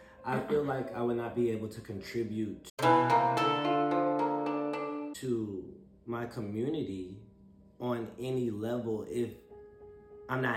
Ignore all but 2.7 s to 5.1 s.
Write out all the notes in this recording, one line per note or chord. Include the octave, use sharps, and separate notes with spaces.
C3
B2 E3
C3 A#3
D3 A4
F4
F3
A#3
D4
D4